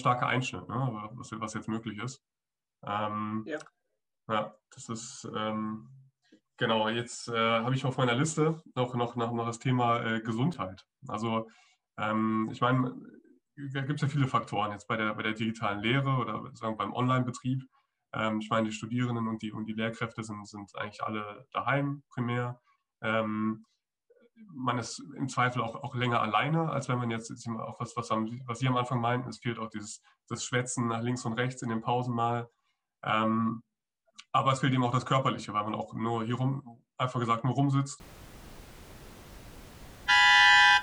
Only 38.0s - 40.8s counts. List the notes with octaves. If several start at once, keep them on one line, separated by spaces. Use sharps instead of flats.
G#5 B5 F6 G6 A6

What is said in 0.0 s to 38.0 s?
starker Einschnitt, ne? was, was jetzt möglich ist. Ähm, ja. ja. das ist ähm, genau. Jetzt äh, habe ich auf meiner Liste noch, noch, noch, noch das Thema äh, Gesundheit. Also, ähm, ich meine, da gibt es ja viele Faktoren jetzt bei der, bei der digitalen Lehre oder sagen beim Online-Betrieb. Ähm, ich meine, die Studierenden und die, und die Lehrkräfte sind, sind eigentlich alle daheim primär. Ähm, man ist im Zweifel auch, auch länger alleine, als wenn man jetzt, jetzt auch was, was, was Sie am Anfang meinten, es fehlt auch dieses das Schwätzen nach links und rechts in den Pausen mal. Ähm, aber es fehlt eben auch das Körperliche, weil man auch nur hier rum, einfach gesagt, nur rumsitzt